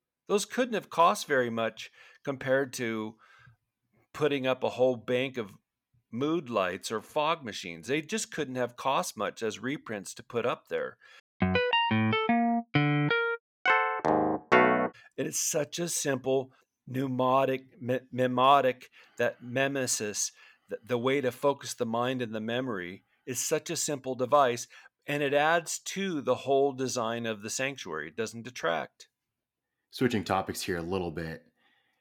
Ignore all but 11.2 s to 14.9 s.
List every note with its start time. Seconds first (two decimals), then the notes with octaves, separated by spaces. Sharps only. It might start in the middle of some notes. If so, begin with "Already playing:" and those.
11.42 F#2
11.55 B4
11.73 A#5
11.91 A2
12.13 A4
12.29 A#3
12.75 D3
13.10 A#4
13.66 A4 C5 F#5
14.05 D#2 G#2
14.52 B1 A3 F#4 B4 F5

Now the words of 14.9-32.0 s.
And it's such a simple mnemonic, mnemonic that mimesis, the, the way to focus the mind and the memory, is such a simple device. And it adds to the whole design of the sanctuary. It doesn't detract. Switching topics here a little bit.